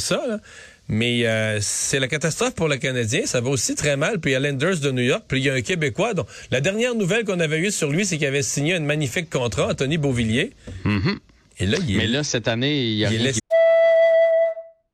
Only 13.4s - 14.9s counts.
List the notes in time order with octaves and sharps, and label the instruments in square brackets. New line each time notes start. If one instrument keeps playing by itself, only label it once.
[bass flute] E5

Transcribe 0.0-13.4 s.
ça, là. mais euh, c'est la catastrophe pour le Canadien. Ça va aussi très mal. Puis il y a Lenders de New York, puis il y a un Québécois. Donc, la dernière nouvelle qu'on avait eue sur lui, c'est qu'il avait signé un magnifique contrat, Anthony Beauvillier. Mm-hmm. Et là, il est, Mais là, cette année, il y a il est rien qui